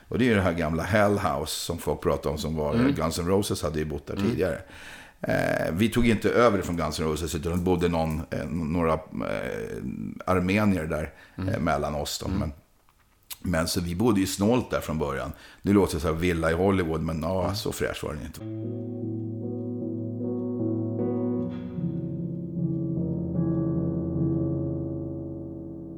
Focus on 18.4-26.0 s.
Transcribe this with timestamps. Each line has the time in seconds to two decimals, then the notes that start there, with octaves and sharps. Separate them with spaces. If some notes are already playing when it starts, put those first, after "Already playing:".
Already playing: A2
18.62 F#3 B3
19.02 A2
19.41 F#3 B3
19.81 A2
20.20 F#3 B3
20.59 A2
20.99 F#3 B3
21.38 F1
21.77 F2 C#3 E3
22.17 F1
22.56 F2 C#3 E3
22.96 F1
23.35 F2 C#3 E3
23.75 F1
24.14 F2 C#3 E3